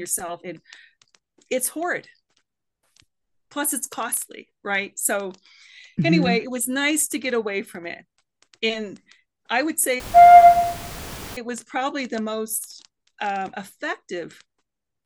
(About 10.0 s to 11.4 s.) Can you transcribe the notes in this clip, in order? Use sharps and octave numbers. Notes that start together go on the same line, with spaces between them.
F5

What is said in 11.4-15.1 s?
it was probably the most um, effective